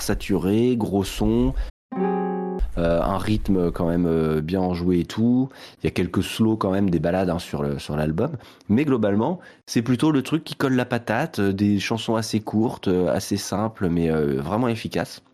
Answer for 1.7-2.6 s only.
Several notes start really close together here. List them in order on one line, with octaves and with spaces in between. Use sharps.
C4 F#3 G4 G#4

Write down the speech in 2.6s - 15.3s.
un rythme quand même bien enjoué et tout. Il y a quelques slows quand même, des balades hein, sur sur l'album, mais globalement, c'est plutôt le truc qui colle la patate, des chansons assez courtes, assez simples, mais vraiment efficaces.